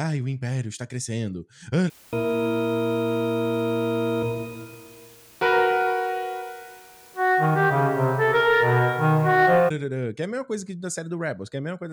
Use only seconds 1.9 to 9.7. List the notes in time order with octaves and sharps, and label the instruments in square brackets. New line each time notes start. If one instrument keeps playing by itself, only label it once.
[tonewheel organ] A#2 E4 A#4 D#6
[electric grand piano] F#4 A#4 B4
[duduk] F#4
D#3
G4
C#3
C3
A4
A#4
B2
D#3
F#4
F3